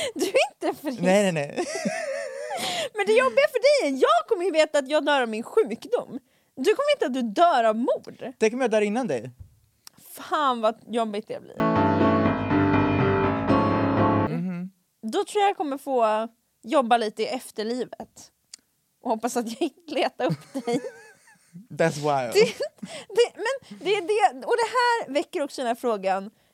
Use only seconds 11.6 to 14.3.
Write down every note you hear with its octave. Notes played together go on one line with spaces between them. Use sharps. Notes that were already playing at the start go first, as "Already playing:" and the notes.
Already playing: E3 A3 C#4
G2
E3 A3 C#4
G#1
G2 D3 G3
G#1
G2 D3 G3
A1
G#2 F3 A3 C#4
A1
G#2 F3 A3 C#4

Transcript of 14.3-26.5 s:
Mhm. Då tror jag jag kommer få jobba lite i efterlivet. Och hoppas att jag inte letar upp dig. That's wild. Det, det, men det det, och det här väcker också den här frågan,